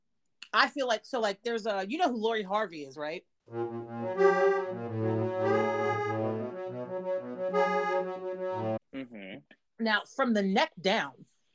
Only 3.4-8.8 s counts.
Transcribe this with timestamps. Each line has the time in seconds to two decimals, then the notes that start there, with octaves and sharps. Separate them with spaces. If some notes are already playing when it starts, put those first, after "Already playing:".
3.49 A#2
3.66 A#2
3.83 A#2
3.99 F#3
4.17 F#3 G4
4.33 F#3
4.50 F#3
4.67 A#2
4.83 A2
5.01 F#3
5.18 F#3
5.34 A2
5.44 G4
5.50 F#3 G#4
5.67 A2
5.85 A2
6.01 A2
6.19 B2
6.34 B2
6.52 F#3
6.68 B2
6.86 F#3
7.01 F#3
7.18 B2
7.35 F#3
7.52 F#3 G#4
7.69 F#3
7.86 F#3
8.03 F#3
8.19 F#3
8.36 F#3
8.52 A2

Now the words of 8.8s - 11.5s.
Mm-hmm. Now from the neck down,